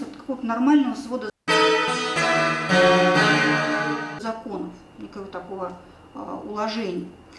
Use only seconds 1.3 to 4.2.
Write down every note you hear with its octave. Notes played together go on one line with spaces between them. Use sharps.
D#4 A4 B4
B3
D#2 E4 E5
D3 F3 F#3
D3 G#3 A#3